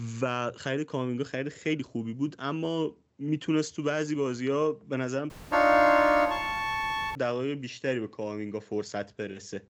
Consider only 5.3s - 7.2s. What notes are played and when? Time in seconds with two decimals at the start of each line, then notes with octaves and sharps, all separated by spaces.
5.52 D4 D#4 F4 C#5
6.30 A5 C#6